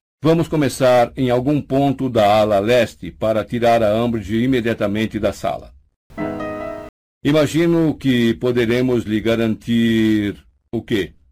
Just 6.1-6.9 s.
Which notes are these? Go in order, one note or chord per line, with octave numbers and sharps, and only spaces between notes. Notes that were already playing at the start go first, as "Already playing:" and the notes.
G#2 D#3 G#3 B3 D#4 E5
D#5
E5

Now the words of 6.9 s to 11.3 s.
Imagino que poderemos lhe garantir o quê?